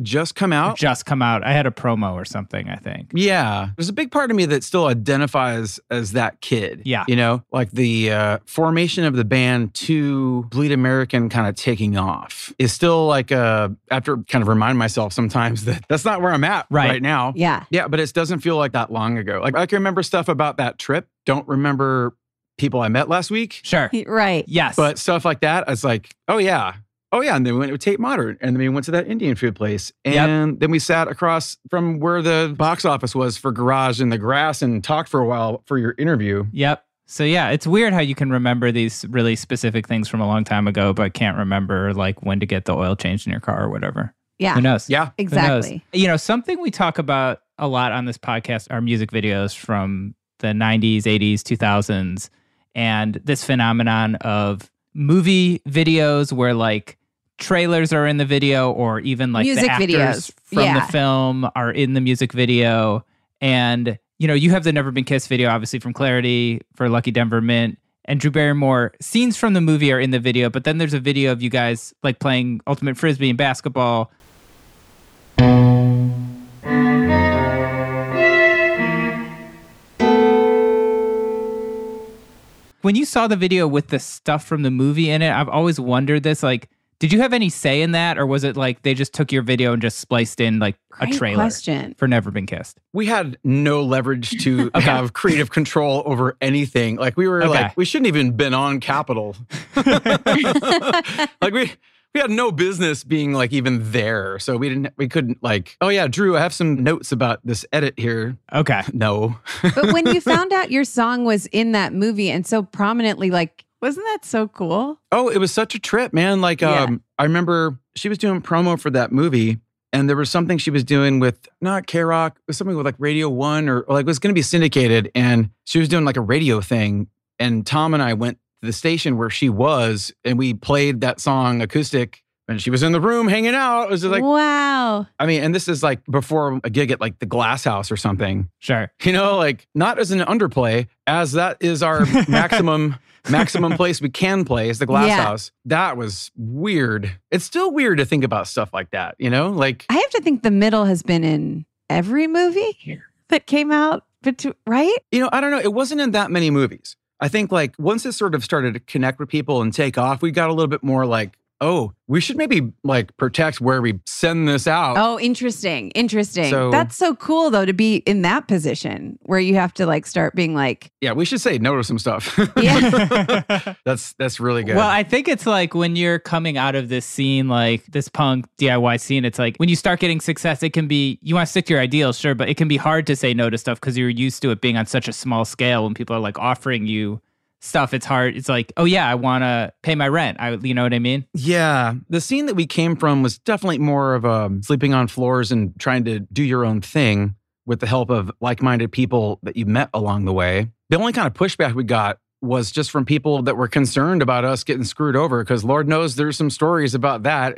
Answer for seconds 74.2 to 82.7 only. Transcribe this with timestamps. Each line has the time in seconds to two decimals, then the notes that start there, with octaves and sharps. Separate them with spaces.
75.39 B2
76.64 D3 B3
77.04 F2 D#4
77.33 C3
78.11 F4 E5
78.76 E3 A#3
80.00 A3 B3 B4